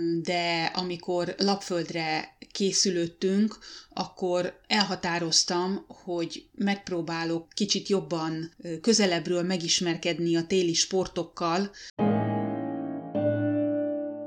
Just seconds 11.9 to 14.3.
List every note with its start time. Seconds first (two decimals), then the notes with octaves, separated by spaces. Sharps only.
11.99 A2 E3 G#3 A#3 C#4 D#4
13.15 A2 D4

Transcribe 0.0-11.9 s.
de amikor lapföldre készülöttünk, akkor elhatároztam, hogy megpróbálok kicsit jobban közelebbről megismerkedni a téli sportokkal,